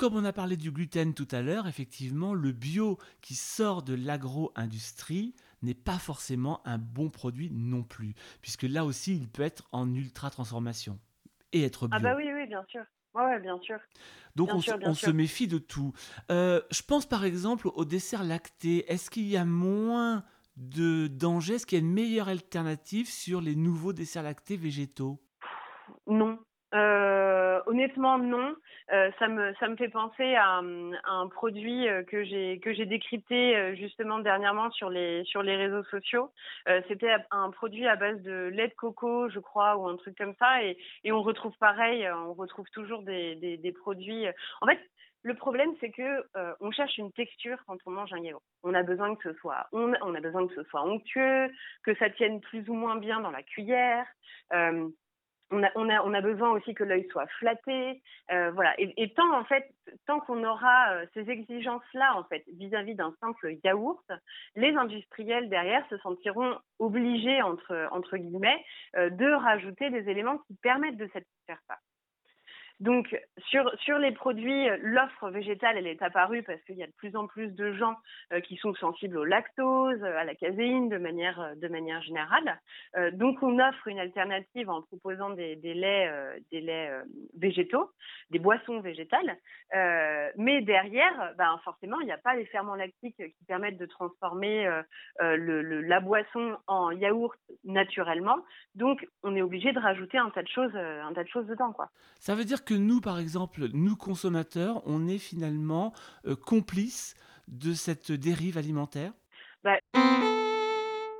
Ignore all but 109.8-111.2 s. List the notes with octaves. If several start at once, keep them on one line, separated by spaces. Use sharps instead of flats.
B3 C4
A4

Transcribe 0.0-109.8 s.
comme on a parlé du gluten tout à l'heure, effectivement, le bio qui sort de l'agro-industrie n'est pas forcément un bon produit non plus, puisque là aussi, il peut être en ultra transformation et être bio. Ah bah oui, oui, bien sûr. Ouais, bien sûr. Donc on, on se méfie de tout. Euh, je pense par exemple au dessert lacté. Est-ce qu'il y a moins de danger Est-ce qu'il y a une meilleure alternative sur les nouveaux desserts lactés végétaux? Non. Euh, honnêtement, non. Euh, ça me ça me fait penser à, un produit euh, que j'ai décrypté justement dernièrement sur les sur les réseaux sociaux. C'était un produit à base de lait de coco, je crois, ou un truc comme ça, et, et on retrouve pareil. On retrouve toujours des, des, des produits. En fait, le problème, c'est que euh, on cherche une texture quand on mange un yaourt. On a besoin que ce soit, on, a besoin que ce soit onctueux, que ça tienne plus ou moins bien dans la cuillère. Euh, on a, on a, on a besoin aussi que l'œil soit flatté, euh, voilà. Et, et, tant en fait, tant qu'on aura euh, ces exigences-là en fait vis-à-vis d'un simple yaourt, les industriels derrière se sentiront obligés entre entre guillemets euh, de rajouter des éléments qui permettent de satisfaire ça. Donc sur sur les produits, l'offre végétale elle est apparue parce qu'il y a de plus en plus de gens euh, qui sont sensibles au lactose, à la caséine de manière euh, de manière générale. Euh, donc on offre une alternative en proposant des, des laits des laits végétaux, des boissons végétales. mais derrière, ben forcément il n'y a pas les ferments lactiques qui permettent de transformer le, le, la boisson en yaourt naturellement. Donc on est obligé de rajouter un tas de choses un tas de choses dedans quoi. Ça veut dire que nous, par exemple, nous consommateurs, on est finalement euh, complices de cette dérive alimentaire? Bah,